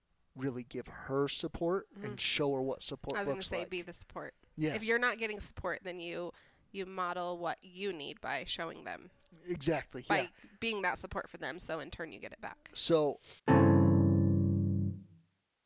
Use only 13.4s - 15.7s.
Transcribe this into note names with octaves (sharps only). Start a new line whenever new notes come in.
G2 C#3 E3 C4 A4